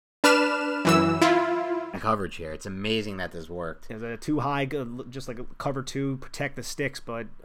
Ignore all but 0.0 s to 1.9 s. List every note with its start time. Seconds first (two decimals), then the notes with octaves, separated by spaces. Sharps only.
0.24 D4 B4 F6 E7
0.85 F#2 E3 E6
1.21 E4 F4